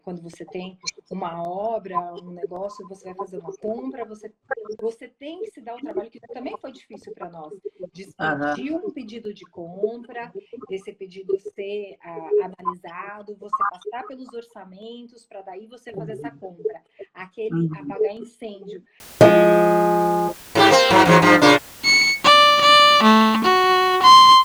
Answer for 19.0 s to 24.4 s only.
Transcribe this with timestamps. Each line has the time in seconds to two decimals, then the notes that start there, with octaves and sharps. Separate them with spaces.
19.21 F3 G#3
20.55 G#2 F4 G4
20.70 A#3 C4
20.91 G#2 F#3
21.06 E2 G#2 F#3
21.22 G2 F3
21.42 A#2 C#3 D4
21.85 C#7
22.25 D5
22.62 D5
23.03 A3
23.45 F#4
24.03 C6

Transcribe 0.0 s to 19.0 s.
Quando você tem uma obra, um negócio, você vai fazer uma compra, você, você tem que se dar o trabalho que também foi difícil para nós, de expedir uhum. um pedido de compra, esse pedido ser uh, analisado, você passar pelos orçamentos para daí você fazer essa compra, aquele uhum. apagar incêndio.